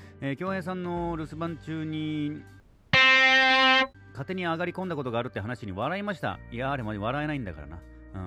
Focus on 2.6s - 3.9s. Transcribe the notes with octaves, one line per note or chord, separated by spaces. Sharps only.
C4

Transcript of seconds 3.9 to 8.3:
勝手に上がり込んだことがあるって話に笑いました。いやー、あれまで笑えないんだからな。